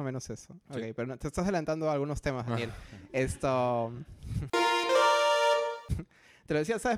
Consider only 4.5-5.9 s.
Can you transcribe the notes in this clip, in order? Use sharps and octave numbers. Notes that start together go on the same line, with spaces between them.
F4 A#4
C5
A#4 D5